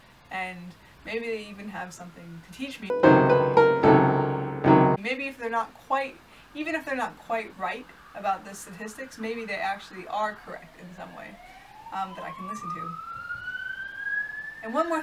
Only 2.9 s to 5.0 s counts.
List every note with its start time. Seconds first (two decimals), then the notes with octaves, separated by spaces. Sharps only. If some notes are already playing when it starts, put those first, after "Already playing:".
Already playing: B4
3.03 C#2 C3 D#3 F#3 C5
3.29 B4
3.57 A#4
3.83 C#2 C3 D#3 F#3 A4
4.64 C#2 C3 D#3 F#3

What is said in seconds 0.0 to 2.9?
And maybe they even have something to teach me.